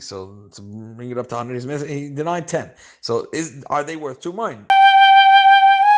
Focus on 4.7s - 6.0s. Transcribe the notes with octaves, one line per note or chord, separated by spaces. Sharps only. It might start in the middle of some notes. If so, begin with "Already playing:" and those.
Already playing: G5
G#5